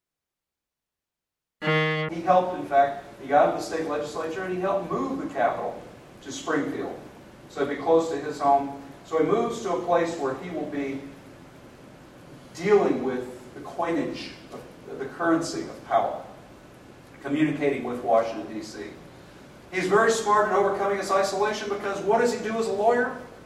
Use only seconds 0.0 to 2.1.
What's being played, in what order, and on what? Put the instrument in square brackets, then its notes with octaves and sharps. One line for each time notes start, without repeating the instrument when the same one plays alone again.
[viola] D#3